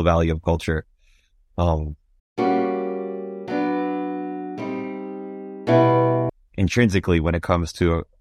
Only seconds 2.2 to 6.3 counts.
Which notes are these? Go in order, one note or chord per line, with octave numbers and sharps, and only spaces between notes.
G3 A#3 C#4 F#4
F#3 B3 D4
G3 C4 D#4
B2 G3 B3 E4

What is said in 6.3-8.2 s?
intrinsically when it comes to